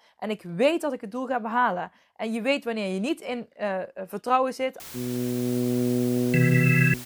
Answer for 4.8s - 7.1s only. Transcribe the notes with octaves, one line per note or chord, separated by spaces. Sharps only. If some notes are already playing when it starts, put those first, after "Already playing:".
B2
C3 E3